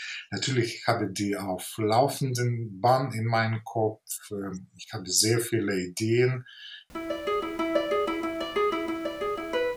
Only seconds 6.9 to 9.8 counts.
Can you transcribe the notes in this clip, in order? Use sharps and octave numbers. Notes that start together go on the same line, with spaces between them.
E4
D5
G#4
E4
E4
D5
G#4
E4
E4
D5
G#4
E4
E4
D5
G#4
E4
B4